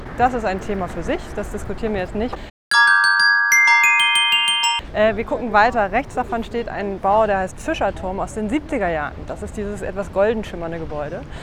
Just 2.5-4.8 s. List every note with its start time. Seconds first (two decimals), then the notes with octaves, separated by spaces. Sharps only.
2.71 A#5 D6 F6 G#6
2.87 G6
3.04 G6
3.20 G#6
3.52 C7
3.67 A#5 D6 G6
3.84 D#7
4.00 G7
4.15 G7
4.32 F7
4.48 G7
4.63 A#5 F7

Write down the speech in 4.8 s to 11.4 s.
Äh, wir gucken weiter. Rechts davon steht ein Bau, der heißt Fischerturm aus den 70er Jahren. Das ist dieses etwas golden schimmernde Gebäude.